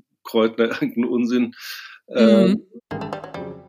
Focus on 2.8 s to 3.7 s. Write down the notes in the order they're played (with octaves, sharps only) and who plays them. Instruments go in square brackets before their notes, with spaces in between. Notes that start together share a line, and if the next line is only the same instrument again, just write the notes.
[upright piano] A1 G2 D#3 G#3 [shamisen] A#3
[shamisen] A3
G3
F#3
[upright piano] F2 C#3 F#3 [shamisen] G3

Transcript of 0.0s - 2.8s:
Kreutner irgendeinen Unsinn äh, mhm.